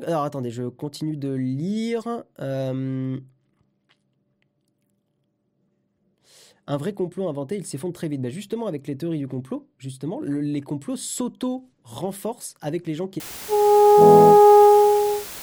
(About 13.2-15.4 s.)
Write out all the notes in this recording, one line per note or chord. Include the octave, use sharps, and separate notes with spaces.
G#4
A2 E3 G#3 B3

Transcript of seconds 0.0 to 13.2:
Alors attendez, je continue de lire. Euh, un vrai complot inventé, il s'effondre très vite. Ben justement, avec les théories du complot, justement, les complots s'auto-renforcent avec les gens qui